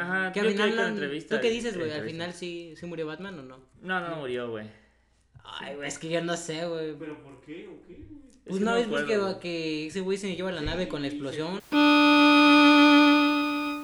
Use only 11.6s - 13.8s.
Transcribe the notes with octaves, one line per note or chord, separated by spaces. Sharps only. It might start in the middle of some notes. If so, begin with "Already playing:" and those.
D4 D#6